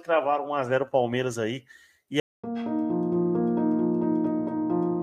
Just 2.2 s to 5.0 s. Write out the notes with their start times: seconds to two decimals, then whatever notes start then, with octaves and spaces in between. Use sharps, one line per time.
2.43 A#3
2.66 D#4
2.90 F3
3.12 F3
3.35 A#3
3.57 D#4
3.79 F3
4.01 D#4
4.24 D#4
4.47 D#4
4.70 F3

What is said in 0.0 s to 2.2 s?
cravaram 1 a 0 Palmeiras aí. E